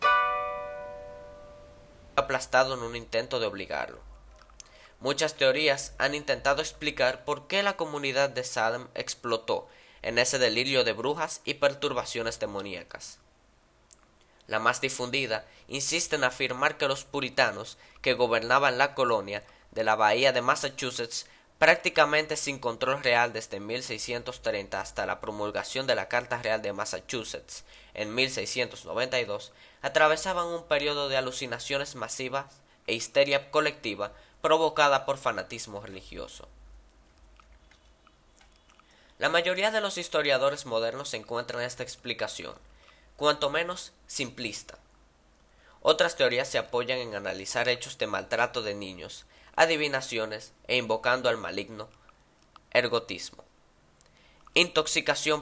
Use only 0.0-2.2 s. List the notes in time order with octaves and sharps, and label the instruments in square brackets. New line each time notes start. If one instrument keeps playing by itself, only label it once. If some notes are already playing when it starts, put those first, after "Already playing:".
[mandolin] B4 D5 F#5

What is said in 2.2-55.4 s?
aplastado en un intento de obligarlo. Muchas teorías han intentado explicar por qué la comunidad de Salem explotó en ese delirio de brujas y perturbaciones demoníacas. La más difundida insiste en afirmar que los puritanos que gobernaban la colonia de la bahía de Massachusetts prácticamente sin control real desde 1630 hasta la promulgación de la Carta Real de Massachusetts en 1692, atravesaban un periodo de alucinaciones masivas e histeria colectiva provocada por fanatismo religioso. La mayoría de los historiadores modernos encuentran esta explicación, cuanto menos simplista. Otras teorías se apoyan en analizar hechos de maltrato de niños, adivinaciones e invocando al maligno ergotismo. Intoxicación